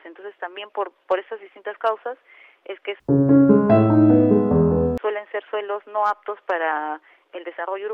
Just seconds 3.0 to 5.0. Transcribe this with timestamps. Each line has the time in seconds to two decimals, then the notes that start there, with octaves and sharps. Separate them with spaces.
3.08 C#3
3.29 C#4
3.49 G#3
3.69 A2 E5
3.90 D#4
4.10 B3
4.30 G#3
4.51 E2
4.71 B3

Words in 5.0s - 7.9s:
suelen ser suelos no aptos para el desarrollo